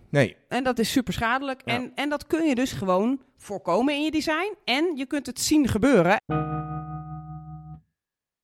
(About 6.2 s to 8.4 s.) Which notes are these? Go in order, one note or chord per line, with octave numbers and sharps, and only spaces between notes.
C#2 D#3 F#5 D#6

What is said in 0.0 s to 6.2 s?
Nee, En dat is super schadelijk. Ja. En, en dat kun je dus gewoon voorkomen in je design. En je kunt het zien gebeuren